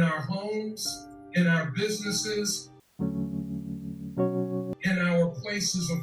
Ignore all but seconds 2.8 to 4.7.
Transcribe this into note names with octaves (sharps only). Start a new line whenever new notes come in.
E2 D3 F#3 A3 C#4
B2 F#3 C#4 F#4 C#5